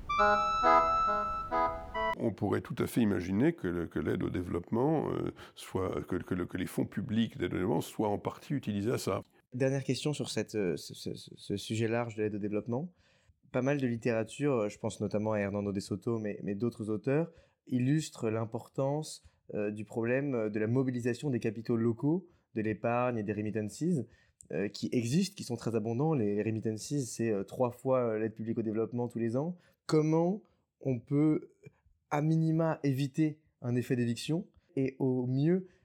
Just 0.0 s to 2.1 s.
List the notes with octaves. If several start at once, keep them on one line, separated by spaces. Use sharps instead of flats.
D6
G#3 E6
B3 E4 G#4
G#3
B3 E4 G#4
A3 B5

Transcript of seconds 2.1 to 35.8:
On pourrait tout à fait imaginer que, l'aide au développement soit, que, que, les fonds publics d'aide au développement soient en partie utilisés à ça. Dernière question sur cette, ce sujet large de l'aide au développement pas mal de littérature, euh, je pense notamment à Hernando de Soto, mais, mais d'autres auteurs, illustrent l'importance euh, du problème euh, de la mobilisation des capitaux locaux, de l'épargne et des remittances, qui existent, qui sont très abondants. Les remittances, c'est trois fois l'aide publique au développement tous les ans. Comment on peut, à minima, éviter un effet d'éviction et au mieux